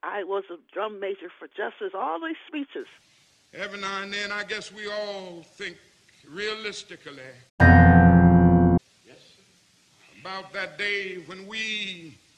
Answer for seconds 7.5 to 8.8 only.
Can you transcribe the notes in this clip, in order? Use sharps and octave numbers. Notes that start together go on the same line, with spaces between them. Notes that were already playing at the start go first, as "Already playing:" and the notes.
E1 F2 B3 G6 A#6